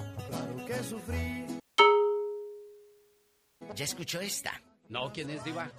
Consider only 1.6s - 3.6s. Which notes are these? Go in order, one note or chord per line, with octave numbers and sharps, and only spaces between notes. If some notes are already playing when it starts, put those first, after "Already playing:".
G#4 A#5 E6 C#7 G7